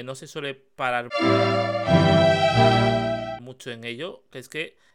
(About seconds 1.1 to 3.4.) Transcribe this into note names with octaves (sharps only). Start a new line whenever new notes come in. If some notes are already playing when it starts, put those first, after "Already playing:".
Already playing: D5 F5
A2 G3 C4 E4
G1 F2 E3 G3 E5 G5
A#1 A#2 G3 A#3 E4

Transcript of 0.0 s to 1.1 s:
no se suele parar